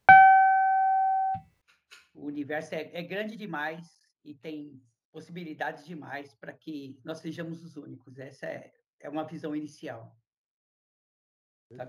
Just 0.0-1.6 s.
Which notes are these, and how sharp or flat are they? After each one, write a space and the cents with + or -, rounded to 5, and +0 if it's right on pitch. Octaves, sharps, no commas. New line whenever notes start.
G5 -40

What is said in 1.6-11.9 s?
o universo é, é grande demais e tem possibilidades demais para que nós sejamos os únicos. Essa é, é uma visão inicial perfeito.